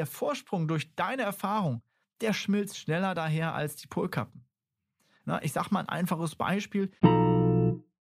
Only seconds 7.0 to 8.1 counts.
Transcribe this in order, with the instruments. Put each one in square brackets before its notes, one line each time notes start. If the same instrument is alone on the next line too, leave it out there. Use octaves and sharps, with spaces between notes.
[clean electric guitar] B1 F3 D#4 A4 A#5 B5